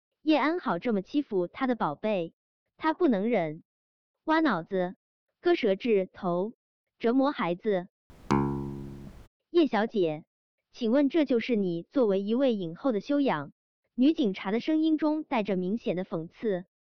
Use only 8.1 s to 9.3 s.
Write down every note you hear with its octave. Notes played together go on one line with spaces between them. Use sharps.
C#2